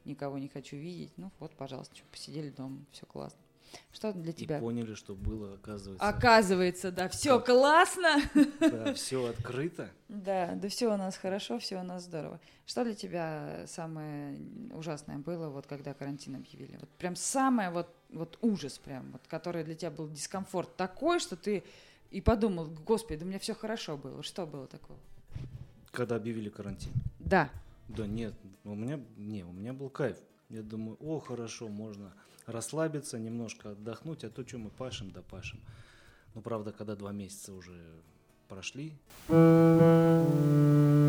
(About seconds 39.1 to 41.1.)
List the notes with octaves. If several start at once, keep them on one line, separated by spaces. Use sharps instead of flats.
E3
E3
D3